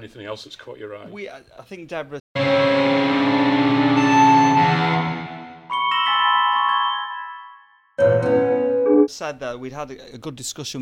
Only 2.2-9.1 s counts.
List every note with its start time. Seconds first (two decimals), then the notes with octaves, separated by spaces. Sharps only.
2.36 C#3 C4 C#5
3.08 D4
3.97 A5
4.57 E2 F#5
5.70 B5 C#6 C#7 G7
5.91 C6 E6 A#6 E7 F#7 G7
6.06 G#5 E6 A6 B6 G7
6.20 B5 A6
6.52 C#6 A6
6.69 G#6 G7
7.98 E2 A#2 C#5 E6
8.22 B3 C#4
8.86 D4 G#4